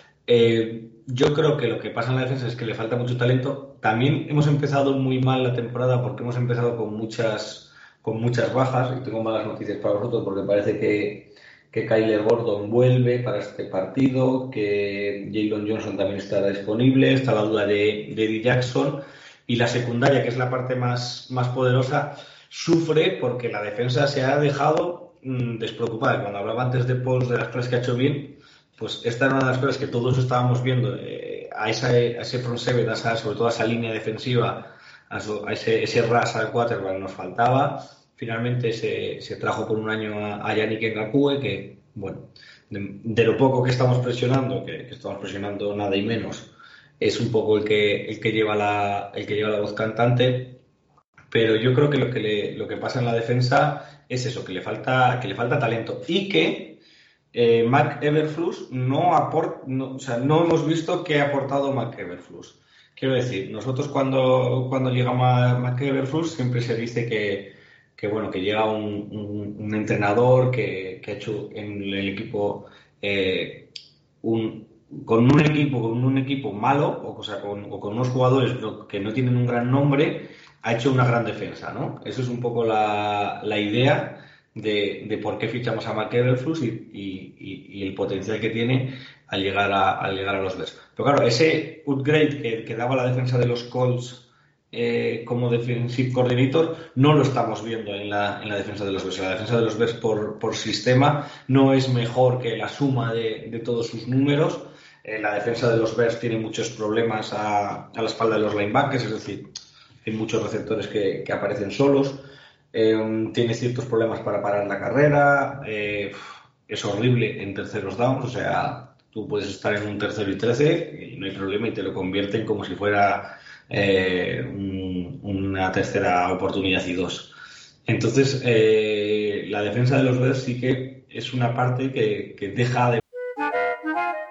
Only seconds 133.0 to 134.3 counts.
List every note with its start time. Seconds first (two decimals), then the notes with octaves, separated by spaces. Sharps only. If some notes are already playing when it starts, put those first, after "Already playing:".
133.12 B4
133.36 D4 A4 G#5
133.51 B4 D#5 F5
133.82 D#4
133.94 F4 F5 G#5
134.10 D#5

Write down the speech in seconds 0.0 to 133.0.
Eh, yo creo que lo que pasa en la defensa es que le falta mucho talento. También hemos empezado muy mal la temporada porque hemos empezado con muchas con muchas bajas y tengo malas noticias para vosotros porque parece que, que Kyler Gordon vuelve para este partido, que Jalen Johnson también estará disponible, está la duda de, de Eddie Jackson y la secundaria, que es la parte más, más poderosa, sufre porque la defensa se ha dejado mm, despreocupada. Cuando hablaba antes de Paul de las cosas que ha hecho bien, pues esta era una de las cosas que todos estábamos viendo eh, a, esa, a ese front seven, sobre todo a esa línea defensiva, a, ese, ese ras al quarterback nos faltaba Finalmente se, trajo por un año a, Yannick Ngakue, que, bueno, de, lo poco que estamos presionando, que, estamos presionando nada y menos, es un poco el que, el que, lleva, la, el que lleva la voz cantante. Pero yo creo que lo que, lo que pasa en la defensa es eso, que le falta, que le falta talento y que eh, Mac Everflux no aporta, o sea, no hemos visto qué ha aportado Mac Everflux. Quiero decir, nosotros cuando, cuando llega Mac Everflux siempre se dice que, que bueno, que llega un, entrenador que, ha hecho en el equipo eh, un, con un equipo, con un equipo malo, o, sea, con, unos jugadores que no tienen un gran nombre, ha hecho una gran defensa, ¿no? Eso es un poco la, idea de, por qué fichamos a Mark Everflux y, el potencial que tiene al llegar a, al llegar a los Bears. Pero claro, ese upgrade que, que daba la defensa de los Colts eh, como defensive coordinator no lo estamos viendo en la, en la defensa de los Bears. La defensa de los Bears por, por sistema no es mejor que la suma de, de todos sus números. Eh, la defensa de los Bears tiene muchos problemas a, a, la espalda de los linebackers, es decir, hay muchos receptores que, que aparecen solos. Eh, tiene ciertos problemas para parar la carrera. es horrible en terceros downs, o sea, tú puedes estar en un tercero y trece y no hay problema y te lo convierten como si fuera eh, una tercera oportunidad y dos. Entonces, eh, la defensa de los Bears sí que es una parte que, deja de